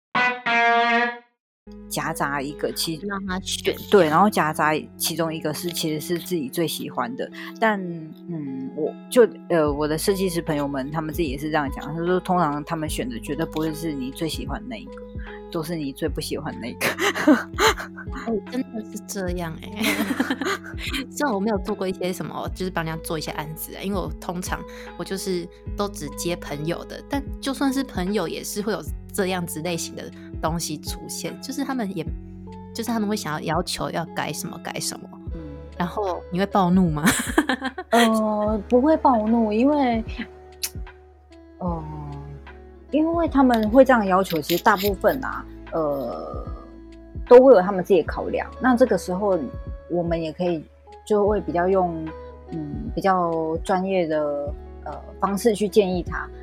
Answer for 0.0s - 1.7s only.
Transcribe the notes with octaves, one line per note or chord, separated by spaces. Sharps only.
B3
A#3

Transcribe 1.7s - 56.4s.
夹杂一个，其让他选对，然后夹杂其中一个是其实是自己最喜欢的。但嗯，我就呃，我的设计师朋友们他们自己也是这样讲，他说通常他们选的绝对不会是你最喜欢那一个。都是你最不喜欢那个，哦，真的是这样哎。虽然我没有做过一些什么，就是帮人家做一些案子啊，因为我通常我就是都只接朋友的，但就算是朋友，也是会有这样子类型的东西出现，就是他们也，就是他们会想要要求要改什么改什么，嗯，然后你会暴怒吗？呃，不会暴怒，因为，哦。因为他们会这样要求，其实大部分啊，呃，都会有他们自己的考量。那这个时候，我们也可以就会比较用嗯比较专业的呃方式去建议他。